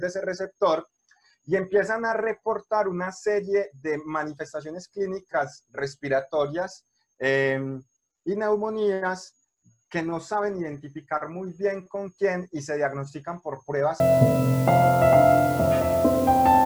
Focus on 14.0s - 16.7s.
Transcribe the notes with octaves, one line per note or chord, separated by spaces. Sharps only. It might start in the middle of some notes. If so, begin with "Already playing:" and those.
Already playing: F1 E5
F1
F2 F5
E5
D3 F5
F2 E5
E5
C4
G5
A5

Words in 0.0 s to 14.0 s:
de ese receptor y empiezan a reportar una serie de manifestaciones clínicas respiratorias em, y neumonías que no saben identificar muy bien con quién y se diagnostican por pruebas